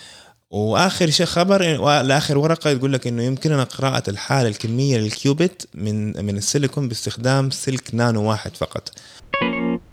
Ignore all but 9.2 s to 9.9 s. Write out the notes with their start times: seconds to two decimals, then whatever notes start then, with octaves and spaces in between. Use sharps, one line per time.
9.34 C#5
9.41 F3 A#3 C#4 B4
9.53 C#5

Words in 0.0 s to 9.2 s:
وآخر شيء خبر والآخر ورقة تقول لك إنه يمكننا قراءة الحالة الكمية لل qubit من من السيليكون باستخدام سلك نانو واحد فقط